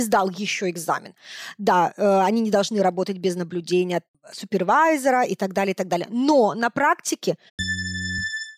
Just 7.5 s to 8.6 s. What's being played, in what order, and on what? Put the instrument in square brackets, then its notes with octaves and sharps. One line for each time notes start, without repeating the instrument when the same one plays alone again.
[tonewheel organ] F#2 [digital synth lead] A6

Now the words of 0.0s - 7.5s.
сдал еще экзамен. Да, э, они не должны работать без наблюдения супервайзера и так далее, и так далее. Но на практике